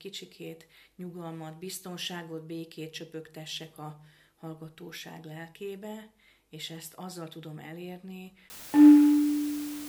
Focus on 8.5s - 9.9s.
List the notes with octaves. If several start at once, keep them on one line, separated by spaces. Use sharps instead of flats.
D4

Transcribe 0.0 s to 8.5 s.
kicsikét nyugalmat, biztonságot, békét csöpögtessek a hallgatóság lelkébe, és ezt azzal tudom elérni,